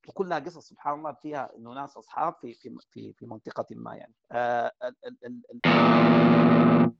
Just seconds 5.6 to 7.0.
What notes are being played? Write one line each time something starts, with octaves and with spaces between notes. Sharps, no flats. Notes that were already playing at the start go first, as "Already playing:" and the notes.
E2 A#2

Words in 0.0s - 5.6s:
وكلها قصص سبحان الله فيها إنه ناس أصحاب في في في في منطقة ما يعني. آه